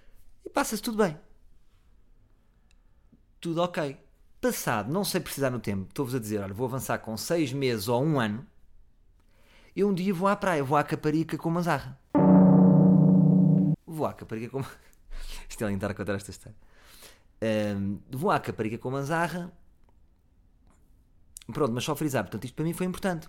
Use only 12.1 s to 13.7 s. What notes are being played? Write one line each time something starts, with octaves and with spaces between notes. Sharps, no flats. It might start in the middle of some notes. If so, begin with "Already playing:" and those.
D#3 F#3 C#4 D4